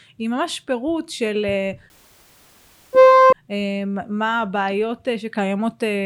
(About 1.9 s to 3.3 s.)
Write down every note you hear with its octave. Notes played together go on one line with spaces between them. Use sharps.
C5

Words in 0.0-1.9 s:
עם ממש פירוט של אה,